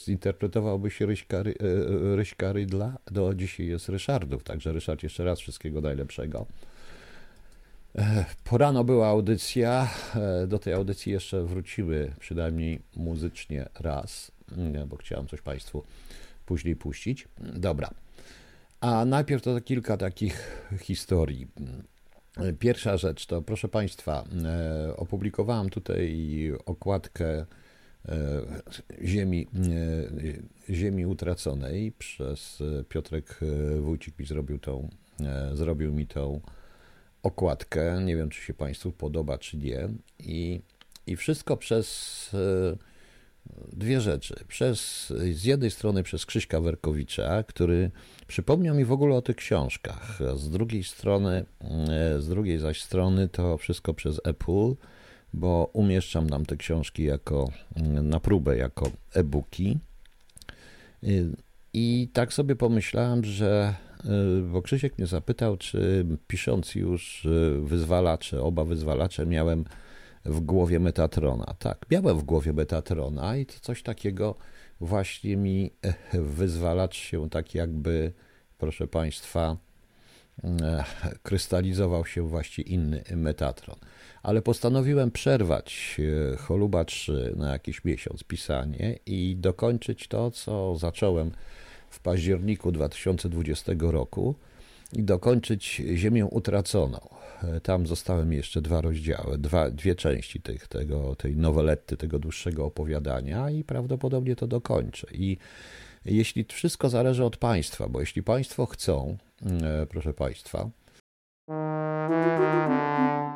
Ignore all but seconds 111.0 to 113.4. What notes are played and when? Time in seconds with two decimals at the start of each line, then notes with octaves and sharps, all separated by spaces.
111.49 D#3
112.08 E3 E4
112.23 F4
112.37 D#3 F#4
112.52 F4
112.67 D3 C4
112.96 C4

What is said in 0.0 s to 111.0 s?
Zinterpretowałbyś Ryśka, Ryśka Ridla? Do dzisiaj jest Ryszardów, także Ryszard, jeszcze raz wszystkiego najlepszego. Porano była audycja. E, do tej audycji jeszcze wróciły przynajmniej muzycznie raz, bo chciałem coś Państwu później puścić. Dobra. A najpierw to kilka takich historii. Pierwsza rzecz to, proszę Państwa, e, opublikowałem tutaj okładkę e, ziemi, ziemi utraconej przez Piotrek Wójcik mi zrobił tą, zrobił mi tą okładkę. Nie wiem, czy się Państwu podoba, czy nie. I, i wszystko przez e, dwie rzeczy. Przez, z jednej strony przez Krzyśka Werkowicza, który przypomniał mi w ogóle o tych książkach. Z drugiej strony, e, z drugiej zaś strony to wszystko przez Apple, bo umieszczam nam te książki jako na próbę jako e-booki. I tak sobie pomyślałem, że bo Krzysiek mnie zapytał, czy pisząc już y, wyzwalacze, oba wyzwalacze miałem w głowie Metatrona. Tak, miałem w głowie Metatrona i to coś takiego właśnie mi e, wyzwalacz się tak jakby, proszę Państwa, e, krystalizował się właśnie inny Metatron. Ale postanowiłem przerwać e, Choluba 3 na jakiś miesiąc pisanie i dokończyć to, co zacząłem w październiku 2020 roku i dokończyć Ziemię Utraconą. Tam zostały mi jeszcze dwa rozdziały, dwa, dwie części tych, tego, tej noweletty, tego dłuższego opowiadania i prawdopodobnie to dokończę. I jeśli wszystko zależy od Państwa, bo jeśli Państwo chcą, e, proszę Państwa,